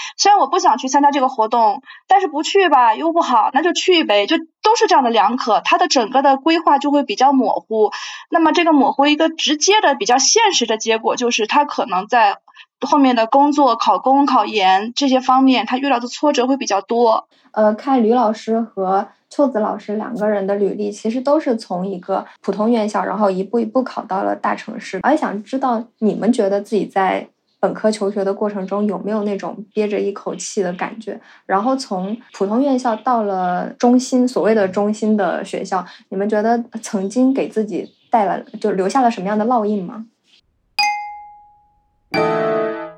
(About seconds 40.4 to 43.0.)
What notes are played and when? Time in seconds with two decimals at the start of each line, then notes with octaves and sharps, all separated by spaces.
40.79 G#5 C7
42.14 A#2 D3 E3 A3 A4 D#5 G5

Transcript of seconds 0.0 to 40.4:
虽然我不想去参加这个活动，但是不去吧又不好，那就去呗，就都是这样的两可。他的整个的规划就会比较模糊。那么这个模糊一个直接的比较现实的结果，就是他可能在。后面的工作、考公、考研这些方面，他遇到的挫折会比较多。呃，看吕老师和秋子老师两个人的履历，其实都是从一个普通院校，然后一步一步考到了大城市。我也想知道，你们觉得自己在本科求学的过程中有没有那种憋着一口气的感觉？然后从普通院校到了中心，所谓的中心的学校，你们觉得曾经给自己带来就留下了什么样的烙印吗？